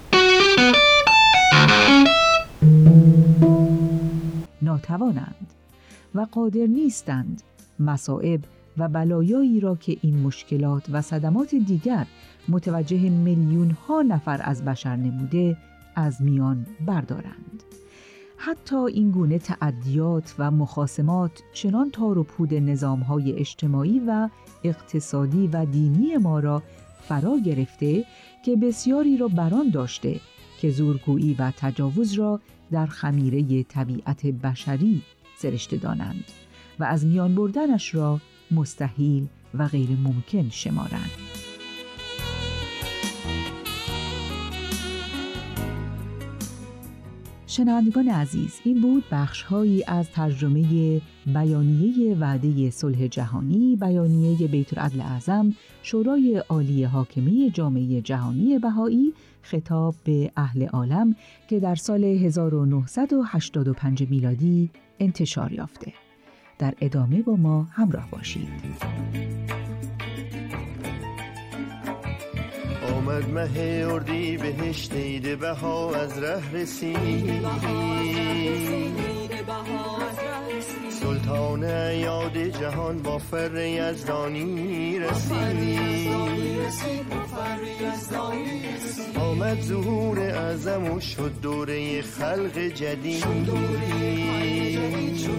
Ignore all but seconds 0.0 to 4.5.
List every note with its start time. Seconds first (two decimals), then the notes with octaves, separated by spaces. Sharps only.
0.14 F#4
0.40 G4
0.58 B3
0.74 D5
1.07 A5
1.34 F#5
1.52 D2
1.68 G#2
1.88 C#4
2.06 E5
2.62 D#3
2.86 E3
3.42 E4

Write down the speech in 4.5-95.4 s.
ناتوانند و قادر نیستند مصائب و بلایایی را که این مشکلات و صدمات دیگر متوجه میلیون ها نفر از بشر نموده از میان بردارند. حتی این گونه تعدیات و مخاسمات چنان تار و پود نظام های اجتماعی و اقتصادی و دینی ما را فرا گرفته که بسیاری را بران داشته که زورگویی و تجاوز را در خمیره طبیعت بشری سرشته دانند و از میان بردنش را مستحیل و غیر ممکن شمارند. شنوندگان عزیز این بود بخشهایی از ترجمه بیانیه وعده صلح جهانی بیانیه بیت العدل اعظم شورای عالی حاکمه جامعه جهانی بهایی خطاب به اهل عالم که در سال 1985 میلادی انتشار یافته در ادامه با ما همراه باشید. آمد مه اردی بهشت عید بها از ره رسید. سلطان یاد جهان با فر یزدانی رسید. آمد ظهور اعظم و شد دوره خلق جدید.